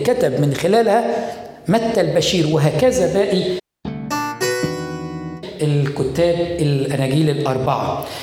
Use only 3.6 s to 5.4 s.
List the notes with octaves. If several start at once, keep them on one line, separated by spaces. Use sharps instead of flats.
C2 D3 A3
A#2 D4
F#4 B4
E2 D#3 D4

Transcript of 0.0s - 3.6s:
كتب من خلالها متى البشير وهكذا باقي